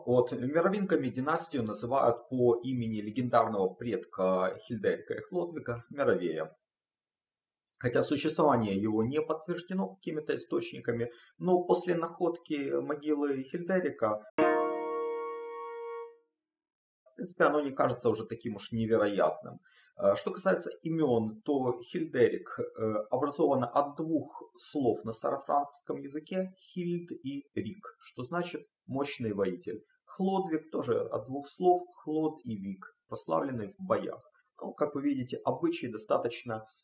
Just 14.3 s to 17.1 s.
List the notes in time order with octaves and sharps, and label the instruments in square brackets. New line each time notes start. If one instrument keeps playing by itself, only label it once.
[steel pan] D#4 F4 [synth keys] A#4 C#6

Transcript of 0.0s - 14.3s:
ну, вот мировинками династию называют по имени легендарного предка Хильдерика и Хлодвига Мировея хотя существование его не подтверждено какими-то источниками, но после находки могилы Хильдерика,